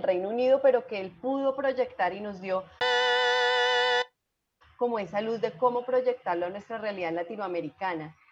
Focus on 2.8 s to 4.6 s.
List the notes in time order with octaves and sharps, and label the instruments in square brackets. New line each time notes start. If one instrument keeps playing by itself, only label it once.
[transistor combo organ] B4 F#5 A5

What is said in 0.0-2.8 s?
Reino Unido, pero que él pudo proyectar y nos dio